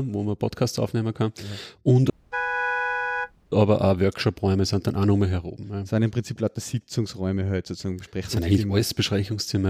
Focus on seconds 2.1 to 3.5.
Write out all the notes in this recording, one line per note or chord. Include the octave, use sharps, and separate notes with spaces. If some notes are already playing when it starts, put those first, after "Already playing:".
B4 G#5